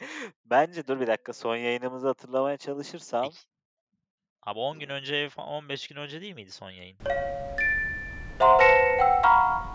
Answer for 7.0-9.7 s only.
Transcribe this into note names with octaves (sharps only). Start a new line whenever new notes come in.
C#5 F5
A6 D7
C5 E5 F#5 A#5 C6
B4 C5 A5 A#6 C#7 E7
F#5 G5 E6
F5 F#5 A#5 B5 C#6 F6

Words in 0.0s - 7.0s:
Bence dur bir dakika son yayınımızı hatırlamaya çalışırsam. Abi 10 gün önce falan 15 gün önce değil miydi son yayın?